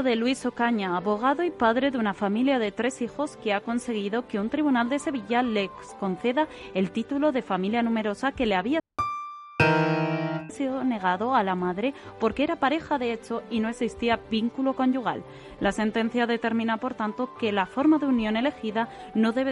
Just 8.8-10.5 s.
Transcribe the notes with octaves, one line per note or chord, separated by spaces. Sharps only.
D6
D#3 E3 A#4 G6 D#7 E7